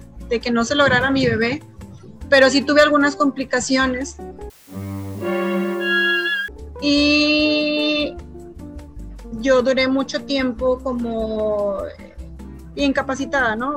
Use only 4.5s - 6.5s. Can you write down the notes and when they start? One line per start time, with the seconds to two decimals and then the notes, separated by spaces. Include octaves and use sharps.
4.71 G2
5.21 G3 F4 C#5
5.84 F6 G#6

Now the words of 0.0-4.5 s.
de que no se lograra mi bebé pero sí tuve algunas complicaciones